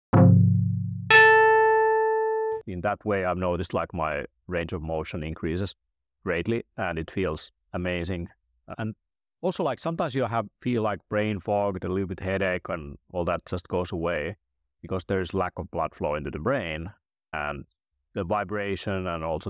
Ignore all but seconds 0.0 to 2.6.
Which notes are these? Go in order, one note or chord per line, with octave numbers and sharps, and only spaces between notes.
G#2 C3 F3
A4 A5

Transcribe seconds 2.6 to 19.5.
in that way, I've noticed like my range of motion increases greatly, and it feels amazing. And also like sometimes you have feel like brain fog, a little bit headache, and all that just goes away because there's lack of blood flow into the brain, and the vibration and also